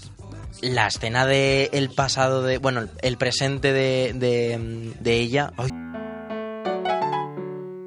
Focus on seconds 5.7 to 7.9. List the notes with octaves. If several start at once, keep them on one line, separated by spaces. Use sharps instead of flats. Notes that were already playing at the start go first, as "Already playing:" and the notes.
Already playing: E2
A3
A3
F#3 D5 F#5
F#5
E5 G#5
D3 A5
G#5 B5
F#3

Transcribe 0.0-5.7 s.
la escena de el pasado de bueno el, el presente de, de, de ella ay